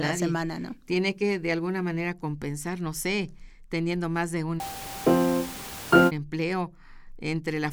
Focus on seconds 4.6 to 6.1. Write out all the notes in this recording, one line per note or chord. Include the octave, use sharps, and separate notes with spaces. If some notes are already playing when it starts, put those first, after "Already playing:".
Already playing: G5
F3 C4
F3 C4 F6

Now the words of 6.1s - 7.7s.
empleo entre la